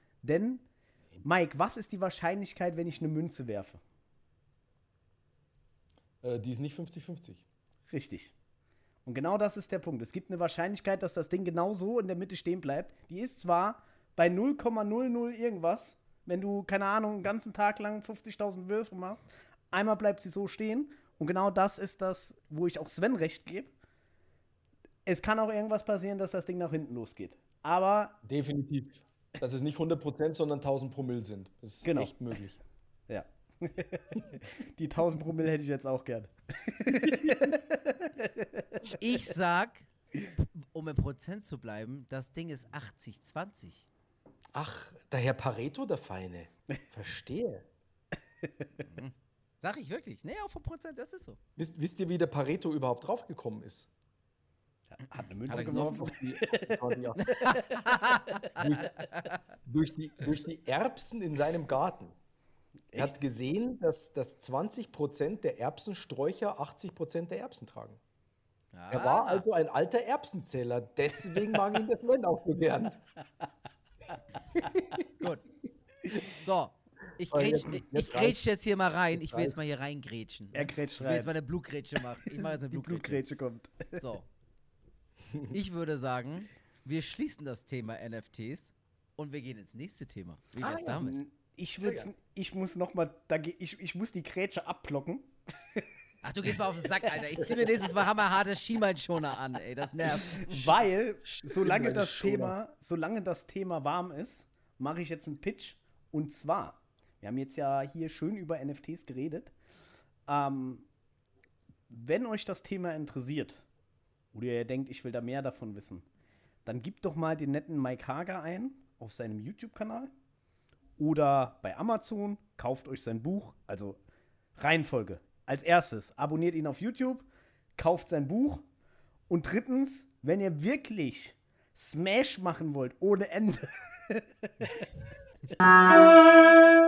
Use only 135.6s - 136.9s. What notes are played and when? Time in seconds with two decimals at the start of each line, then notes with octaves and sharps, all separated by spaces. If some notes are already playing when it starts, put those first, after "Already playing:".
Already playing: F#3
135.90 E4